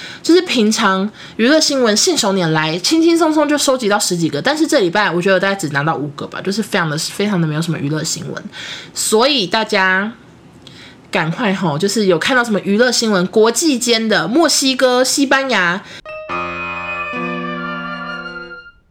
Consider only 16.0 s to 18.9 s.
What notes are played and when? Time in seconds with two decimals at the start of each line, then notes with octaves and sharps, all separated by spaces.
16.06 D#5 E7
16.29 F2 D5 D6 D#6 D#7
17.13 F3 B3
17.56 F6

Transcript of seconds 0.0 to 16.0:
就是平常娱乐新闻信手拈来，轻轻松松就收集到十几个，但是这礼拜我觉得大家只拿到五个吧，就是非常的非常的没有什么娱乐新闻。所以大家赶快吼，就是有看到什么娱乐新闻，国际间的墨西哥、西班牙、